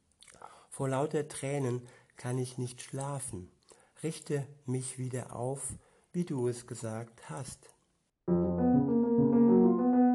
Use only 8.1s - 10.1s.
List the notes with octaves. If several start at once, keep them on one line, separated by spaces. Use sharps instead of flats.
F2
F2
B3
C#3
A#3
A#3
C#3
A#3
F#3
F4
B3
B3